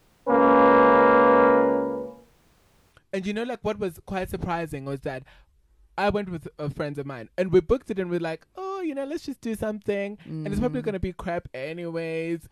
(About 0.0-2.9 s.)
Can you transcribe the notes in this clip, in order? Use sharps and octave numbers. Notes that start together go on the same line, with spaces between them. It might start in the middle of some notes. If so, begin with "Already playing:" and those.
C#2 A#3 C#4 B4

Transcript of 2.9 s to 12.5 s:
and you know, like what was quite surprising was that. I went with uh, friends of mine and we booked it and we're like, oh, you know, let's just do something. And it's probably Mm. going to be crap anyways.